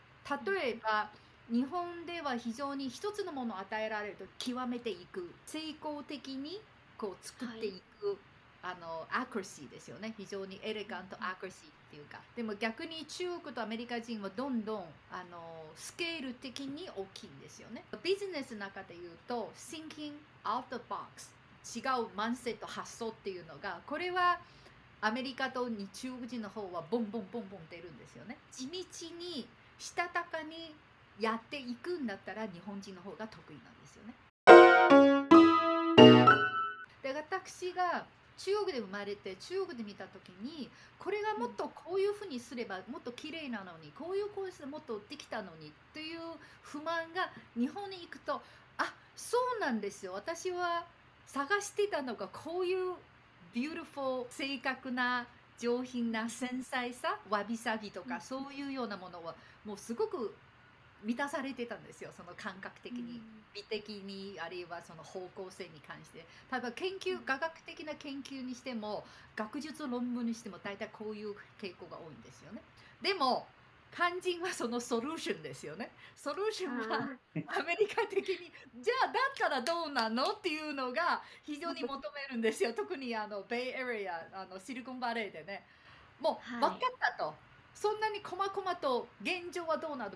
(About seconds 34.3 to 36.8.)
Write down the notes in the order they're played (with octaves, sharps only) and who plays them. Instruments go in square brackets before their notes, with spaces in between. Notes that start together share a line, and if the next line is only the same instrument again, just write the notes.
[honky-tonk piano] F4 A#4 C5 D#5 F#5
C#4
E4 D#6
B2 D#4 A4 F7
E6 F#6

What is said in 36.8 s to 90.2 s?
で私が中国で生まれて中国で見た時にこれがもっとこういうふうにすればもっと綺麗なのにこういうこうすればもっとできたのにっていう不満が日本に行くとあそうなんですよ。私は探してたのがこういう beautiful 正確な上品な繊細さわびさびとかそういうようなものはもうすごく 満たされてたんですよその感覚的に。美的にあるいはその方向性に関して。例えば研究科学的な研究にしても学術論文にしても大体こういう傾向が多いんですよね。でも肝心はそのソリューションですよね。ソリューションはアメリカ的にじゃあだったらどうなのっていうのが非常に求めるんですよ。特にあのベイエリアあのシリコンバレーでね。もう分かったと、そんなに細々と現状はどうなの？